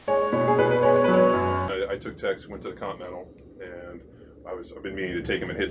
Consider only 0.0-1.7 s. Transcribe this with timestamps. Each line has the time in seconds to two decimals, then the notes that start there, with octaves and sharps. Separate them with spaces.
0.08 G#3 C#5
0.33 B2 C#5
0.48 G#4
0.58 B2 B4
0.71 B4
0.83 G#3 C#5
0.96 C#5
1.04 F#3 B4
1.14 C#5
1.33 F#2